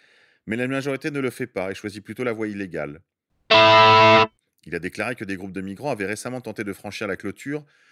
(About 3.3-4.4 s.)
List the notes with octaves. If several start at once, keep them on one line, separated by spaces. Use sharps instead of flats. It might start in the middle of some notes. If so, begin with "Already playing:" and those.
A3 E4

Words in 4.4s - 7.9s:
Il a déclaré que des groupes de migrants avaient récemment tenté de franchir la clôture